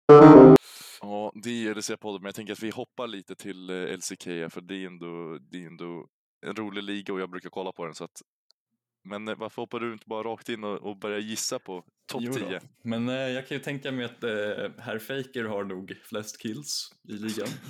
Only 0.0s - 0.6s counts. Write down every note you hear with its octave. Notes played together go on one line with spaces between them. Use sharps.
D3
D#3
C3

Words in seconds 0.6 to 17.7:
Ja, det är LCK-podden, men jag tänker att vi hoppar lite till eh, LCK, för det är, ändå, det är ändå en rolig liga och jag brukar kolla på den. Så att... Men eh, varför hoppar du inte bara rakt in och, och börjar gissa på topp Jo då. 10? Men eh, jag kan ju tänka mig att eh, herr Faker har nog flest kills i ligan.